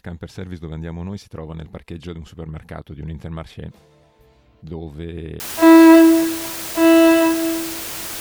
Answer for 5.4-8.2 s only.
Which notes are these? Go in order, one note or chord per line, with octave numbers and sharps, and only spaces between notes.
E4
E4